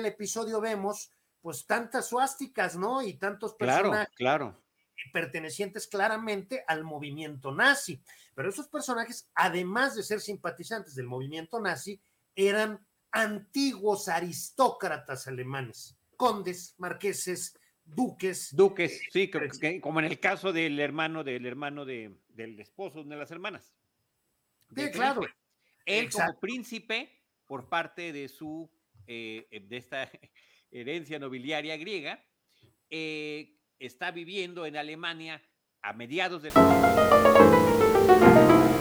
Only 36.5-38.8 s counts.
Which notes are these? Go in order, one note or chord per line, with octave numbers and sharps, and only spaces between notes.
F#2 C#3 F3 E5
F5
F5
D#5
D5
C#5
C#5
G2 E3 A3 C5
B4
A#4
A4
G4
F#4
C2 C3 F3 A#3 F4
D#4
E4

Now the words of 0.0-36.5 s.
el episodio vemos pues tantas suásticas, ¿no? Y tantos personajes claro, pertenecientes claramente al movimiento nazi. Pero esos personajes, además de ser simpatizantes del movimiento nazi, eran antiguos aristócratas alemanes, condes, marqueses, duques. Duques, sí, como en el caso del hermano del hermano de, del esposo de las hermanas. sí, claro. Él como príncipe por parte de su eh, eh, de esta herencia nobiliaria griega, eh, está viviendo en Alemania a mediados de